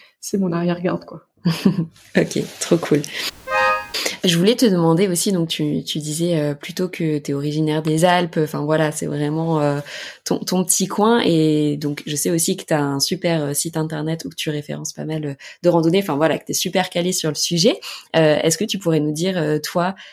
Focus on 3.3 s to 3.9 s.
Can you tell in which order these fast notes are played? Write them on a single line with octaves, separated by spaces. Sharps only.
C5 D#5 G#5 A#5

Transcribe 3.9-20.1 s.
Je voulais te demander aussi, donc tu, tu disais euh, plutôt que tu es originaire des Alpes, enfin voilà, c'est vraiment euh, ton, ton, petit coin. Et donc je sais aussi que tu as un super euh, site internet où tu références pas mal de randonnées, enfin voilà, que tu es super calé sur le sujet. Est-ce que tu pourrais nous dire, toi,